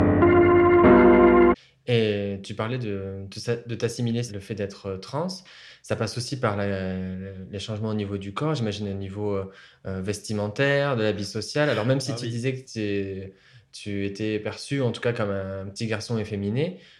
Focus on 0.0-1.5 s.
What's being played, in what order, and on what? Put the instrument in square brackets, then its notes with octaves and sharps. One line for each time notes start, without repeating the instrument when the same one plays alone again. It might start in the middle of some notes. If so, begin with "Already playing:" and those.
Already playing: [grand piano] G1 F2 D3 G#3
[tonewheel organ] F4
[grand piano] B1 B2 G3 B3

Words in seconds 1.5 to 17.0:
et tu parlais de, de, t'assimiler le fait d'être trans. Ça passe aussi par les changements au niveau du corps, j'imagine au niveau euh, euh, vestimentaire, de la vie sociale. Alors même si ah tu disais que tu étais perçu en tout cas comme un petit garçon efféminé,